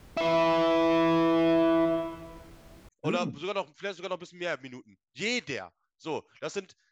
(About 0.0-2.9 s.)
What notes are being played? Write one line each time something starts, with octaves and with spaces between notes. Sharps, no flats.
E4 B4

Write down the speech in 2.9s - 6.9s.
Oder Hm. sogar noch, vielleicht sogar noch ein bisschen mehr Minuten. Jeder. So, das sind